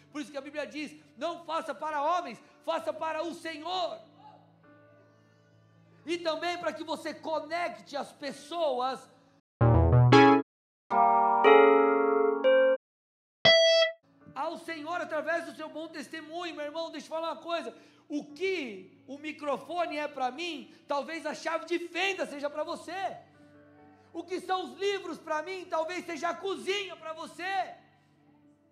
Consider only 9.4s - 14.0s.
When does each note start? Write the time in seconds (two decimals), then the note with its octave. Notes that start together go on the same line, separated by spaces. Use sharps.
9.61 D#2 A#2
9.74 E2
9.92 B2
10.12 C#4 E4 G#4 A4 G#5 B5
10.90 G3 A#3
11.44 C#4 G#4 A4 F5
12.44 C5
13.45 E5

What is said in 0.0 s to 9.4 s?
Por isso que a Bíblia diz: não faça para homens, faça para o Senhor. E também para que você conecte as pessoas